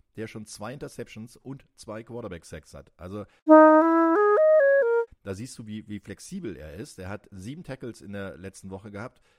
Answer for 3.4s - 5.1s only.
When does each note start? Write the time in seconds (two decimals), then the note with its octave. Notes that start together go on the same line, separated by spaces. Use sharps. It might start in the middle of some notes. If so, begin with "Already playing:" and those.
3.48 D#4
3.82 E4
4.16 G#4
4.37 D#5
4.60 C#5
4.82 A#4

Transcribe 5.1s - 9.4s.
da siehst du, wie, wie flexibel er ist. Er hat sieben Tackles in der letzten Woche gehabt